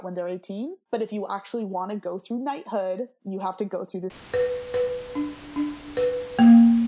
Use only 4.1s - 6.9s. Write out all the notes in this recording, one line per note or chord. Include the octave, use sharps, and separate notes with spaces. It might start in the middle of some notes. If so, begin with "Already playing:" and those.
B4
B4
D4
D4
B4
A#3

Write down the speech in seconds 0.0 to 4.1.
when they're 18. But if you actually want to go through knighthood, you have to go through the